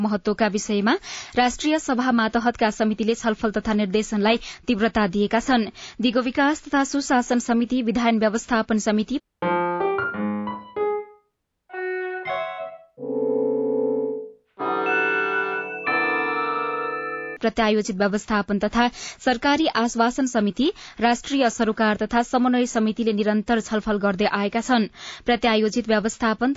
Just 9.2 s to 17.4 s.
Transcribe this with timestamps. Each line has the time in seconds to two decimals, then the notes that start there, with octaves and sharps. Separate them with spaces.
9.42 F3
9.80 G4
9.98 F6
10.14 G#2
10.47 B5
10.76 G#4
11.71 F#4
12.25 C#5 E5 F#5 C6
13.00 C#3 G3 B3 C4 A4 B4
14.59 D3 E3 F#3 G3 D#6
14.86 F#5 E7
15.87 D3 E3 B3 A#4 D6 E6 A6 D7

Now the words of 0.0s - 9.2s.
महत्वका विषयमा राष्ट्रिय सभा मातहतका समितिले छलफल तथा निर्देशनलाई तीव्रता दिएका छन्। दिगो विकास तथा सुशासन समिति विधायन व्यवस्थापन समिति